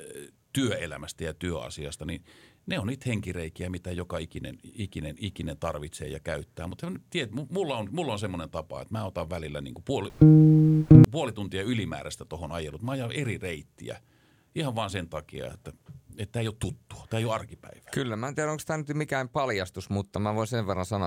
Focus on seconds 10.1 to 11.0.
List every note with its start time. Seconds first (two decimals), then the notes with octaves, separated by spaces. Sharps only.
10.21 D#3
10.91 B2 D#3